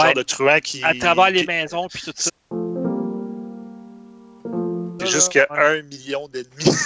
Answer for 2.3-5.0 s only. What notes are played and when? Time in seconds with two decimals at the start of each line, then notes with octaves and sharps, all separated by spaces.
2.51 F3 A3
2.76 C4
2.84 G3 A#3
4.45 A#3
4.52 F3 A3